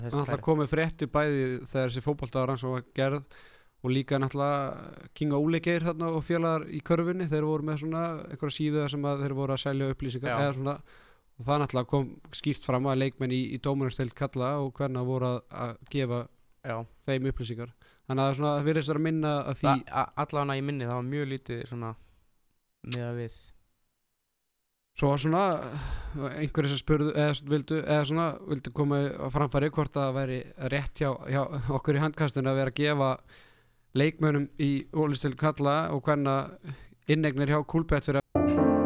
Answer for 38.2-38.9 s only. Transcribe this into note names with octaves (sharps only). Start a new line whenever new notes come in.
F2 D4
D#3 A3 C4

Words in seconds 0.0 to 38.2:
þessu Það er komið frétti bæði þegar þessi fókbaltáðar hans var gerð og líka náttúrulega King Óli geir þarna og félagar í körfinni þeir voru með svona einhverja síðu sem þeir voru að selja upplýsingar eða svona og það náttúrulega kom skýrt fram að leikmenn í, í dómunarstelt kalla og hvernig voru að, að gefa Já. þeim upplýsingar. Þannig að það virðist að minna að því Allavega í minni það var mjög lítið svona með að við. Svo var svona einhverjir sem spurðu eða vildu, eða svona, vildu koma að framfæri hvort það væri rétt hjá, hjá okkur í handkastunum að vera að gefa leikmönum í ólistil kalla og hvernig innegnir hjá Kúlbett fyrir